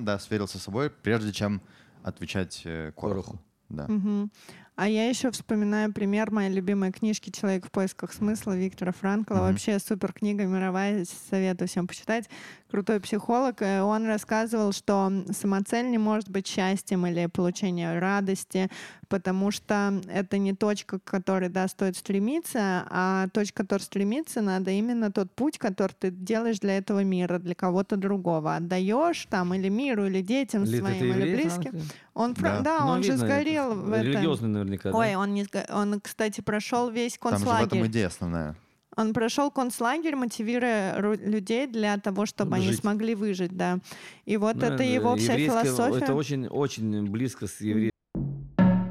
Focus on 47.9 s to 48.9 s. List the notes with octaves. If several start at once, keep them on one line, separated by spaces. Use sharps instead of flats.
F#1
D1 F#3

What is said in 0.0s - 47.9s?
да, сверился с собой, прежде чем отвечать э, Короху. Да. Мгм. А я еще вспоминаю пример моей любимой книжки «Человек в поисках смысла» Виктора Франкла. Вообще супер книга мировая, советую всем почитать. Крутой психолог. Э, Он рассказывал, что самоцель не может быть счастьем или получением радости, потому что это не точка, к которой да, стоит стремиться, а точка, к которой стремиться, надо именно тот путь, который ты делаешь для этого мира, для кого-то другого. Отдаешь там или миру, или детям Лид, своим, или еврей, близким. Он, Да. да, Ну, он же сгорел это в этом. Религиозный наверняка, да? Ой, он, не сго- он, кстати, прошел весь Там же в этом концлагерь. идея основная. Он прошел концлагерь, мотивируя ру- людей для того, чтобы они Жить. смогли выжить, да. И вот Ну, это его вся философия. Это очень, очень близко с еврейским...